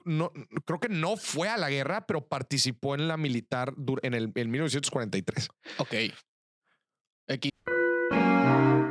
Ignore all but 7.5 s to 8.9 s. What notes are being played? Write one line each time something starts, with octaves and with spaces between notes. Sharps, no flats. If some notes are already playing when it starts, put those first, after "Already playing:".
F4 B4
F#3 A#3 C#4 G#5
C3 D#4